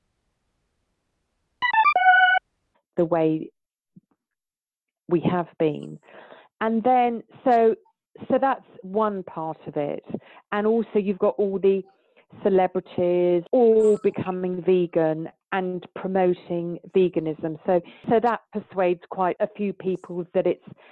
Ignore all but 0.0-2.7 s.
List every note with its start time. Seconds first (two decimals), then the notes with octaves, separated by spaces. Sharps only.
1.62 B5
1.73 A5
1.84 D6
1.96 F#5